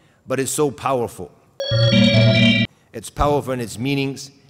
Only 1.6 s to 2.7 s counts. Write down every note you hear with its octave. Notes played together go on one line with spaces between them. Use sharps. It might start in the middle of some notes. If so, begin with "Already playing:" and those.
Already playing: C#5
A#2
G3 A#3
A#2 E5
G3 A#3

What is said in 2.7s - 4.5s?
It's powerful in its meanings,